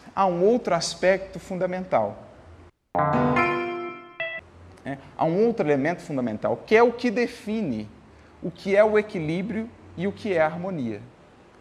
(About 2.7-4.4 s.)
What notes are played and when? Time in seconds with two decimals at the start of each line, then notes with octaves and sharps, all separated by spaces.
2.95 F2 D3
3.13 C2 B2 B3
3.36 F4 C6 E6 D7
4.20 E5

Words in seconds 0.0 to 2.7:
a um outro aspecto fundamental.